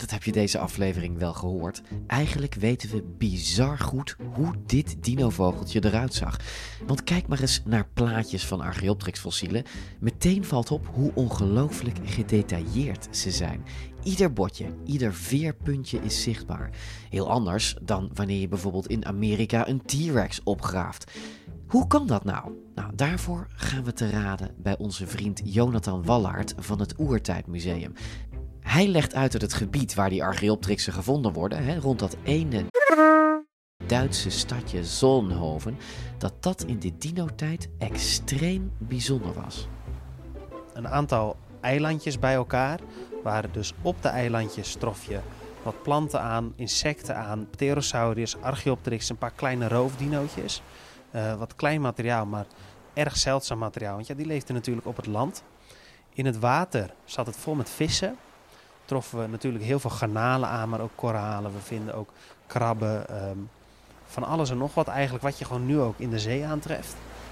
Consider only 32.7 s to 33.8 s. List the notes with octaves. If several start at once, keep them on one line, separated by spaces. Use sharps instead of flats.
B4
D5
C#5
E4
D#4